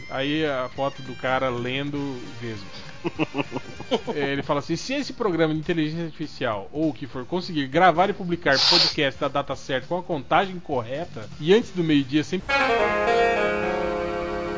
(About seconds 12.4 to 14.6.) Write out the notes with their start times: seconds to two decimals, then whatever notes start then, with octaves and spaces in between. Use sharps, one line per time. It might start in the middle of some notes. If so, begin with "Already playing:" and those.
12.49 C#4
12.59 C4
12.68 A#3
12.77 G#2 F3 G#3
13.05 A#3
13.34 G#3
13.61 F#3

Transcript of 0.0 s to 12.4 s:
Aí a foto do cara lendo mesmo. Ele fala assim: se esse programa de inteligência artificial ou o que for conseguir gravar e publicar podcast da data certa com a contagem correta e antes do meio-dia sem